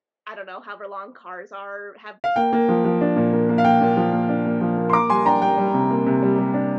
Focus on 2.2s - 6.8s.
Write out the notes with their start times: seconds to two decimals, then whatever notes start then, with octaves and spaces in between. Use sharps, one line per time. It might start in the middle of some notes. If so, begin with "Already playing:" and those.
2.24 F5
2.36 A#3 G5
2.53 A#3
2.69 F3
2.85 F3
3.01 D4
3.16 A#2
3.33 A#3
3.49 A#3
3.58 F5
3.64 A#3 G5
3.81 A#2
3.97 F3
4.13 A#3
4.29 D4
4.46 A#3
4.61 F3
4.77 A#3
4.90 C6
4.93 A#3 A#5 D6
5.10 G3 G#5 C6
5.25 D4 G5 A#5
5.41 G3 G5
5.58 G3
5.74 C3
5.91 A#3
6.06 C3
6.22 G3
6.38 G3
6.54 D4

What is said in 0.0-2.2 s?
I don't know however long cars are have